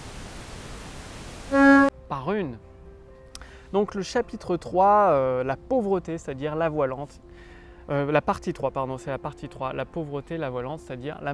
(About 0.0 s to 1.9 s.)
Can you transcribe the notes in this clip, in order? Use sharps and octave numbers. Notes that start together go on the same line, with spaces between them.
C#4